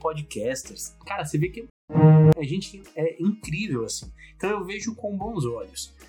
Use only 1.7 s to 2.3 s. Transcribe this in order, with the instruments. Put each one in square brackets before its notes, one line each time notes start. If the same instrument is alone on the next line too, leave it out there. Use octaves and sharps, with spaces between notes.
[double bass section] D#3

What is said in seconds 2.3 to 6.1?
a gente é incrível assim. Então eu vejo com bons olhos,